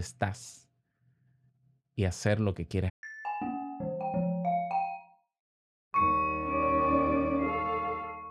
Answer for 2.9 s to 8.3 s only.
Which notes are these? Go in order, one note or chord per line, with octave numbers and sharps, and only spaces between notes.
A6
G#5
A#3
E3
G5
F3
F5
G5
D#2 G3 C#6 C#7
C#4 D5
A4 F5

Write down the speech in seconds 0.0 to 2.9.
estás y hacer lo que quieres